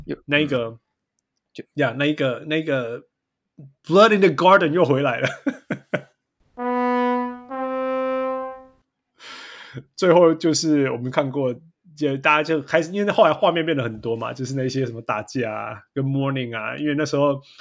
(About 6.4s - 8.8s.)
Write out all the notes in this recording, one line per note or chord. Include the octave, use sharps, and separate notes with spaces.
B3
C4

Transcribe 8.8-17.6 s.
最后就是我们看过，就大家就开始，因为后来画面变得很多嘛，就是那些什么打架啊，跟 Morning 啊，因为那时候